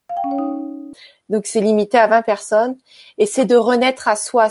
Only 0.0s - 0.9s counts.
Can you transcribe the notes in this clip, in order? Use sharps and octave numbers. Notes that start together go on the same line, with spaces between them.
F5
G5
C#4
C#5
D#4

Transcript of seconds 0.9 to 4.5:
donc c'est limité à 20 personnes et c'est de renaître à soi.